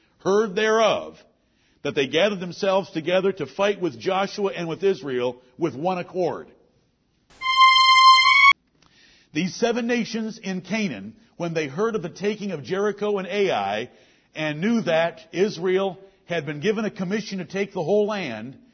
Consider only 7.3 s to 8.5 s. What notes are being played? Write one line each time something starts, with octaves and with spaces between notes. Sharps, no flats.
C6
C#6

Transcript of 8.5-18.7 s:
These seven nations in Canaan when they heard of the taking of Jericho and Ai and knew that Israel had been given a commission to take the whole land,